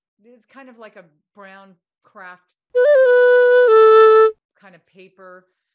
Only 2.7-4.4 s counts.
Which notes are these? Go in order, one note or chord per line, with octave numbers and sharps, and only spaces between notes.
B4
D5
C5
B4
A4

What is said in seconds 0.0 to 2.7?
it's kind of like a brown kraft